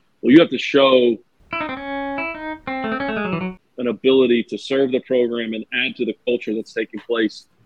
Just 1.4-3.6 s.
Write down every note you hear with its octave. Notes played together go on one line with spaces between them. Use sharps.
E4
D#4
C4
C#4
E4
D#4
C4
A3
C4
C#4
A3
G#3
F#3
E3
F#3